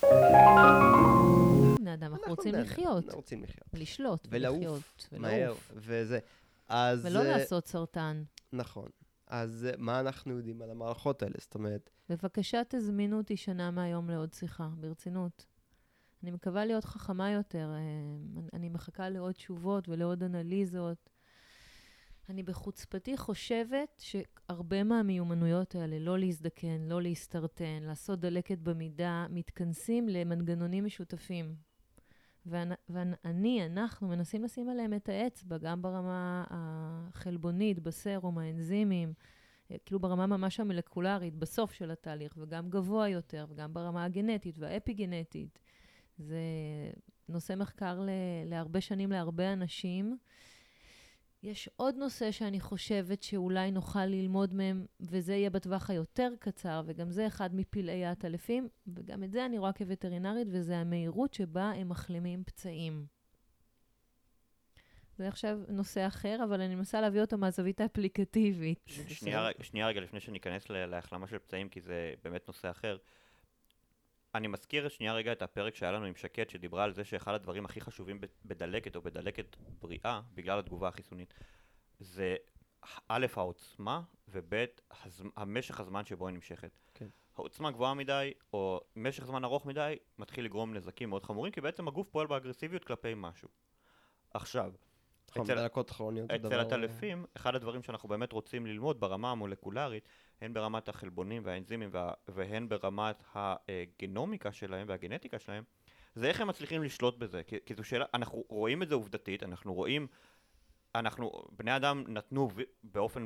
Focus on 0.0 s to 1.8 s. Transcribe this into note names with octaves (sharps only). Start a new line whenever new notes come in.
C#5
C3 D#5
F5
C2 G#5
G3 C6
F6
C#4 D#6
A#2 C#6
C6
C2
C6
F3
A#3
C#3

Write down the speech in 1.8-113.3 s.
בני אדם, אנחנו רוצים לחיות. אנחנו רוצים לחיות. לשלוט. ולעוף מהר, וזה. אז... ולא לעשות סרטן. נכון. אז אה, מה אנחנו יודעים על המערכות האלה? זאת אומרת... בבקשה תזמינו אותי שנה מהיום לעוד שיחה, ברצינות. אני מקווה להיות חכמה יותר. אה, אני מחכה לעוד תשובות ולעוד אנליזות. אני בחוצפתי חושבת שהרבה מהמיומנויות האלה, לא להזדקן, לא להסתרטן, לעשות דלקת במידה, מתכנסים למנגנונים משותפים. ואני, אנחנו מנסים לשים עליהם את האצבע, גם ברמה החלבונית, בסרום, האנזימים, אה, כאילו ברמה ממש המלקולרית, בסוף של התהליך, וגם גבוה יותר, וגם ברמה הגנטית והאפיגנטית. זה נושא מחקר ל- להרבה שנים להרבה אנשים. יש עוד נושא שאני חושבת שאולי נוכל ללמוד מהם, וזה יהיה בטווח היותר קצר, וגם זה אחד מפלאי העטלפים, וגם את זה אני רואה כווטרינרית, וזה המהירות שבה הם מחלימים פצעים. זה עכשיו נושא אחר, אבל אני מנסה להביא אותו מהזווית האפליקטיבית. שנייה, שנייה רגע לפני שניכנס להחלמה של פצעים, כי זה באמת נושא אחר. אני מזכיר שנייה רגע את הפרק שהיה לנו עם שקד, שדיברה על זה שאחד הדברים הכי חשובים בדלקת או בדלקת בריאה, בגלל התגובה החיסונית, זה א', העוצמה, וב', הז... המשך הזמן שבו היא נמשכת. כן. העוצמה גבוהה מדי, או משך זמן ארוך מדי, מתחיל לגרום נזקים מאוד חמורים, כי בעצם הגוף פועל באגרסיביות כלפי משהו. עכשיו, אצל, אצל הטלפים, אחד הדברים שאנחנו באמת רוצים ללמוד ברמה המולקולרית, הן ברמת החלבונים והאנזימים וה, והן ברמת הגנומיקה שלהם והגנטיקה שלהם, זה איך הם מצליחים לשלוט בזה. כי, כי זו שאלה, אנחנו רואים את זה עובדתית, אנחנו רואים, אנחנו, בני אדם נתנו באופן